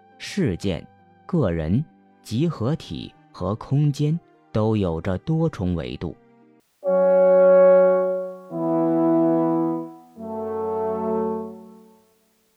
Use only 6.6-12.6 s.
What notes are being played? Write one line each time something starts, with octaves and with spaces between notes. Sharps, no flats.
F#3 C#4 F#4 C#5
E3 B3 E4
F#2 F#3 A3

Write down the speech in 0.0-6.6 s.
事件、个人、集合体和空间都有着多重维度。